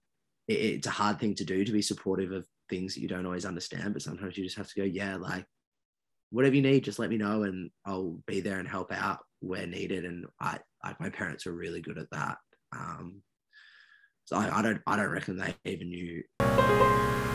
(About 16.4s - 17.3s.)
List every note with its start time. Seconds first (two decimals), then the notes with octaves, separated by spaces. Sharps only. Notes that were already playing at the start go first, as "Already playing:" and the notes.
Already playing: C2 A#2 C#5
16.58 C5
16.69 G#4
16.80 C5